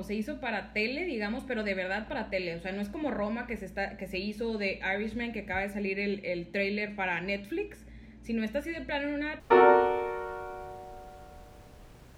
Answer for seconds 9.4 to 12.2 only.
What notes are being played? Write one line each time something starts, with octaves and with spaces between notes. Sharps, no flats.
F#4 A4 A#4 D5